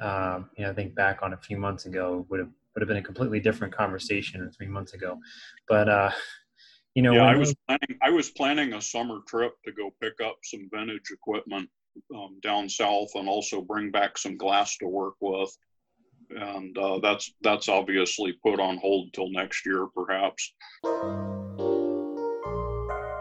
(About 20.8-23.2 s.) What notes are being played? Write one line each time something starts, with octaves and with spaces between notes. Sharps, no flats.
E4 A#4 C5 D5 D#5
G2
D4 F4 G4 A#4 C#5
A#4
A#1 G#4 D5 C6
D5 D#5 F5 F#5 C6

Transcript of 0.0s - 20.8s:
Um, you know, I think back on a few months ago would have would have been a completely different conversation three months ago. But uh, you know, yeah, I was planning I was planning a summer trip to go pick up some vintage equipment um, down south, and also bring back some glass to work with. And uh, that's that's obviously put on hold till next year, perhaps.